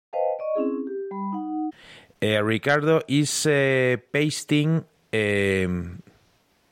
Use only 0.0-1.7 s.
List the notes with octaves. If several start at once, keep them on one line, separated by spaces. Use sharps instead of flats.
B4 C5 D#5 F5 G5 A5
D5 D#5 C#6
C4 C#4 E4 G#4
G4
G3 B5
D#4 F#5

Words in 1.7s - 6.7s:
Ricardo is pasting um,